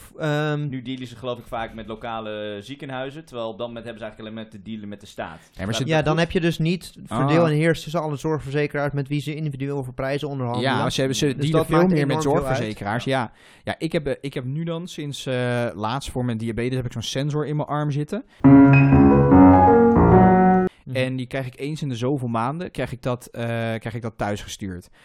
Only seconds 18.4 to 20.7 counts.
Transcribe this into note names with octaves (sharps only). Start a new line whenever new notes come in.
C#3
D#7
C#2
B4
F#2
G#5
A#3
A#1
F#3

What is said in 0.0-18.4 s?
ehm, nu dealen ze geloof ik vaak met lokale ziekenhuizen, terwijl op dat moment hebben ze eigenlijk alleen maar te dealen met de staat. Ja, maar ze- ja, dan heb je dus niet verdeel Ah. en heers tussen alle zorgverzekeraars met wie ze individueel over prijzen onderhandelen. Ja, ze, hebben, ze Dus dealen dat veel meer met zorgverzekeraars. Ja, ja ik, heb, eh, ik heb nu dan sinds eh, laatst voor mijn diabetes heb ik zo'n sensor in mijn arm zitten.